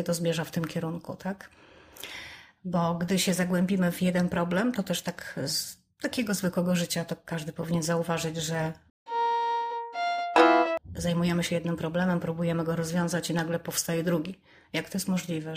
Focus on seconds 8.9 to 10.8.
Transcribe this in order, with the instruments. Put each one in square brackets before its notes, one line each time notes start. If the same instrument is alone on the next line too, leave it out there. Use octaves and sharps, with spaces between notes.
[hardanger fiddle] A#4
F5
[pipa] E3 B3 F4 [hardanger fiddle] E4 E5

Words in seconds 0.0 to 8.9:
to zmierza w tym kierunku, tak? Bo gdy się zagłębimy w jeden problem, to też tak takiego zwykłego życia, to każdy powinien zauważyć, że